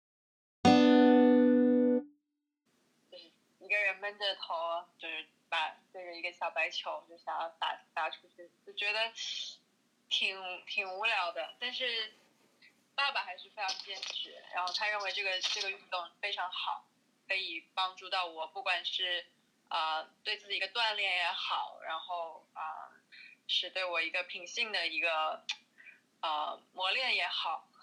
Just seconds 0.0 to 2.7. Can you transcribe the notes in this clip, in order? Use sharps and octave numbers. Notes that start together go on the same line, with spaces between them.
B3 D4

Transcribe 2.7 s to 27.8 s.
就是一个人闷着头，就是把对着一个小白球就想要打打出去，就觉得挺挺无聊的。但是爸爸还是非常坚持，然后他认为这个这个运动非常好，可以帮助到我，不管是啊、对自己一个锻炼也好，然后啊、是对我一个品性的一个呃磨练也好，